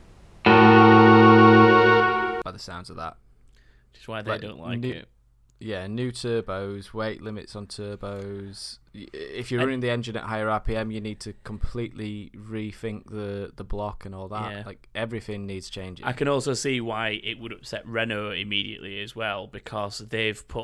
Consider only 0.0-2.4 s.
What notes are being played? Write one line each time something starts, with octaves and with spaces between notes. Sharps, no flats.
A2 F#4 A#4